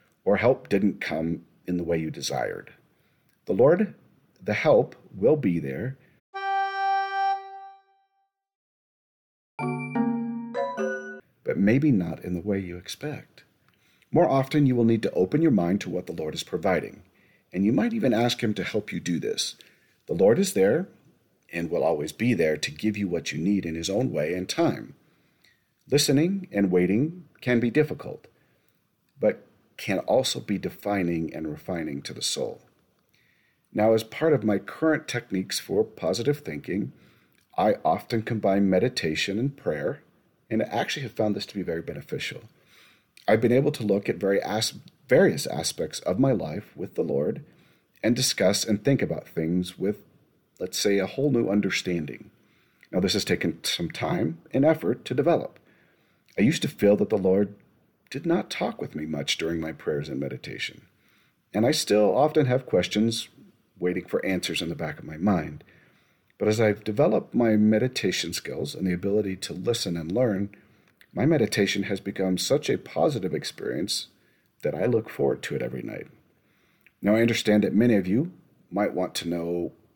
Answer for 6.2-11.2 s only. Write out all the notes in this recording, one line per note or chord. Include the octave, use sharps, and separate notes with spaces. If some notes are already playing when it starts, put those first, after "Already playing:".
G4 G5
D3 B3 F#4 D7
A3 A#3 C4
B4 C#5 F5 B5
A3 G4 C5 F#6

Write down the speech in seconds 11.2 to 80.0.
but maybe not in the way you expect. More often, you will need to open your mind to what the Lord is providing, and you might even ask Him to help you do this. The Lord is there and will always be there to give you what you need in His own way and time. Listening and waiting can be difficult, but can also be defining and refining to the soul. Now, as part of my current techniques for positive thinking, I often combine meditation and prayer, and I actually have found this to be very beneficial. I've been able to look at very as- various aspects of my life with the Lord and discuss and think about things with, let's say, a whole new understanding. Now, this has taken some time and effort to develop. I used to feel that the Lord did not talk with me much during my prayers and meditation. And I still often have questions waiting for answers in the back of my mind. But as I've developed my meditation skills and the ability to listen and learn, my meditation has become such a positive experience that I look forward to it every night. Now, I understand that many of you might want to know